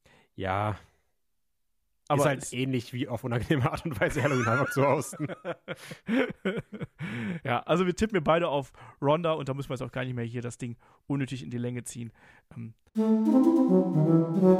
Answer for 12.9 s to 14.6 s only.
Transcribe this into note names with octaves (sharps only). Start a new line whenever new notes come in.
A3
D#4
C4
E4
C4
F#3
D#3
E3
G3
F#3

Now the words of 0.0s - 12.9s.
Ja, aber ist halt ähnlich wie auf unangenehme Art und Weise Halloween Havoc zu hosten. ja, also wir tippen mir beide auf Ronda und da müssen wir jetzt auch gar nicht mehr hier das Ding unnötig in die Länge ziehen. Ähm,